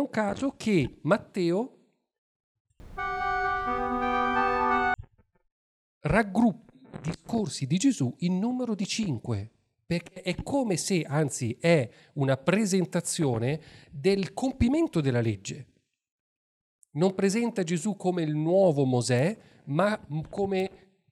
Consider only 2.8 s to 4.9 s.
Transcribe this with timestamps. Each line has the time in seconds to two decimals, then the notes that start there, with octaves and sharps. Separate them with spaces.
2.97 G4 F#5
3.20 G4
3.43 G4
3.67 B3
3.90 B3
4.01 G5
4.13 G4
4.24 G5
4.35 B3 A5
4.59 G4
4.70 F#5